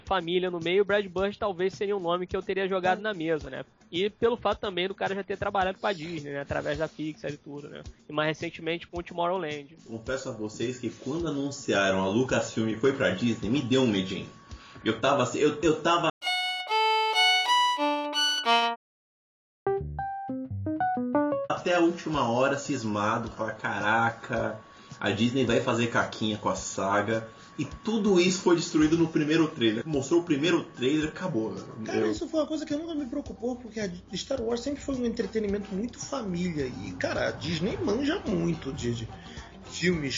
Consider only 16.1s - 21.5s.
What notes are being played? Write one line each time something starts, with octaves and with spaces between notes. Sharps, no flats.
F#5
A4
F#5
B5
D4
F#6
A#3
G4
D2
G5
C4
G2
D#4
F#5
B3
D4
C#5